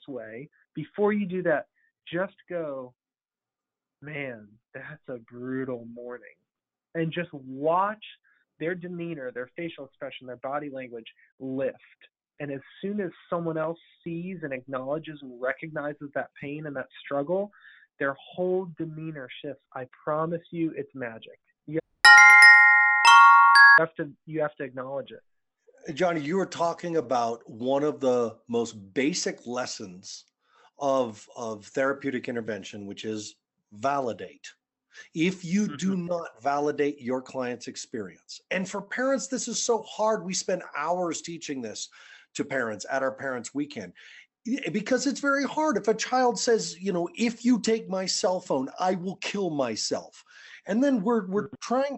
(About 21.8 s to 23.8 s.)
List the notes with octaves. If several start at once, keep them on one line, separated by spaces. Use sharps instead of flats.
G#5 C6 F6 A#6
C7
C7
A#6
A#5 C#6 F6
G#6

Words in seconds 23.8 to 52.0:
have to you have to acknowledge it. Johnny, you were talking about one of the most basic lessons of of therapeutic intervention, which is validate. If you mm-hmm. do not validate your client's experience, and for parents, this is so hard. We spend hours teaching this to parents at our parents' weekend because it's very hard. If a child says you know if you take my cell phone i will kill myself. And then we're we're trying